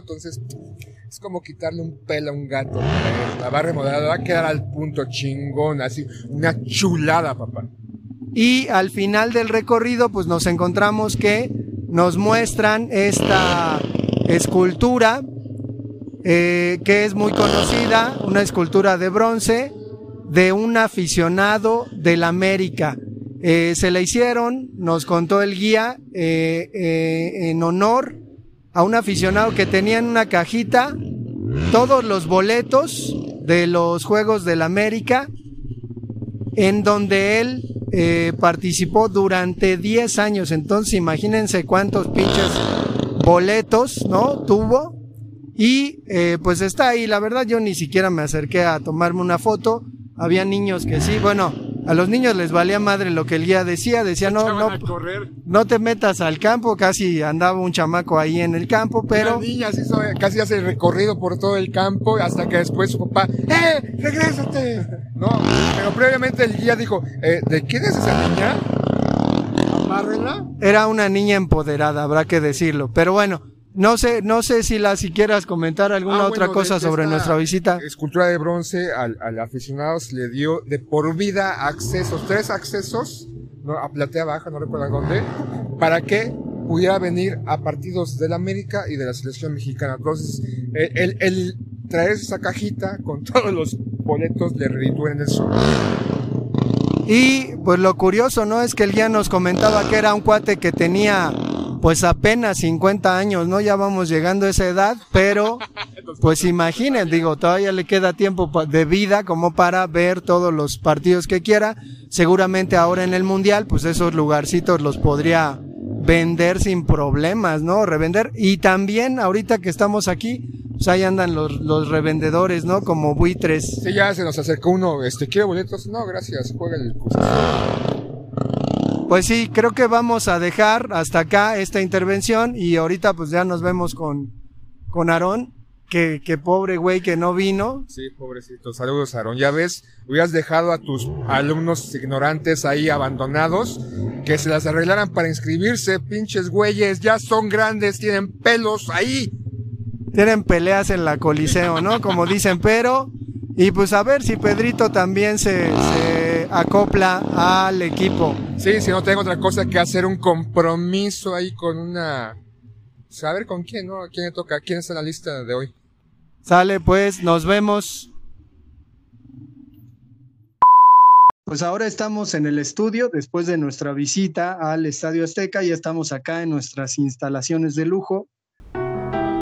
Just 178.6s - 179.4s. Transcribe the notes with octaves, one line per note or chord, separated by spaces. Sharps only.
C3 F#4
E1
E1 E4 G4